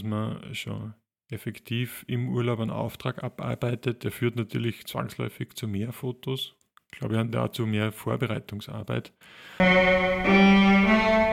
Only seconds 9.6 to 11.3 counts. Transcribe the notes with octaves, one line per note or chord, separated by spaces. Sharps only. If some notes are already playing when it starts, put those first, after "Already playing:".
Already playing: F#3
G3
A3